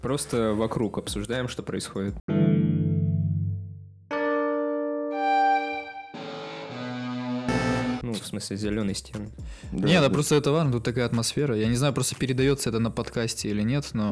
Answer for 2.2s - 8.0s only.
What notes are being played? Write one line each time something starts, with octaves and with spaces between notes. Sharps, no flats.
G2 D3 E3 A3
D4 A#4 D5
G5
C#4 A4
B2
A#1 C3 A4